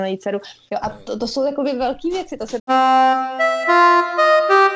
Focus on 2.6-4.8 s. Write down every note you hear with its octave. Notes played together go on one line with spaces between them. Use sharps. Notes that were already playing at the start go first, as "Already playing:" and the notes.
C4
E5
F4
D#5
G4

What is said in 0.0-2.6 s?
na její dceru. Jo, a to, to jsou jakoby velké věci, to se